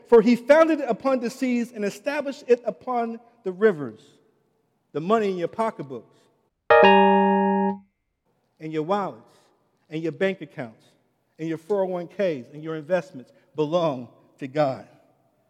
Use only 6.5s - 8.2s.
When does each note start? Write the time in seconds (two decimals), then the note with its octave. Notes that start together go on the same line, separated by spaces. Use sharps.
6.70 A#4 D5 D#5 G#5
6.83 G3 G#5 A#5